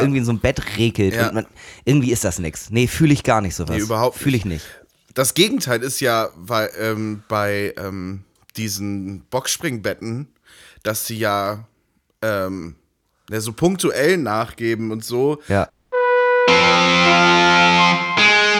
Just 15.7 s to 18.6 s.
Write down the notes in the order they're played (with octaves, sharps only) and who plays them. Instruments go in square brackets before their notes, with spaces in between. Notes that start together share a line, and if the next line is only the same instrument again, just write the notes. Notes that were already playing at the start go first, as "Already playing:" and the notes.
[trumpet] B4
[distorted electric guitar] F3 C4
[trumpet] F4
C6
[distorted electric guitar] G#3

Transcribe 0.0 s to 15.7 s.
irgendwie in so ein Bett regelt. Ja. Man, irgendwie ist das nix. Nee, fühle ich gar nicht sowas. Nee, überhaupt Fühle ich nicht. Das Gegenteil ist ja bei, ähm, bei ähm, diesen Boxspringbetten, dass sie ja, ähm, ja so punktuell nachgeben und so, Ja.